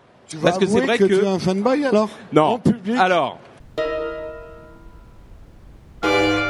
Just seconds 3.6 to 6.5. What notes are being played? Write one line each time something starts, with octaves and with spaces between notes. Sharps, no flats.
E4 A#4 D#5
G#2 G4 B4 D5 F5 G#5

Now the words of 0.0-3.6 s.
Tu vas Parce que c'est vrai que, que- tu es un fanboy alors? Non. En public? Alors,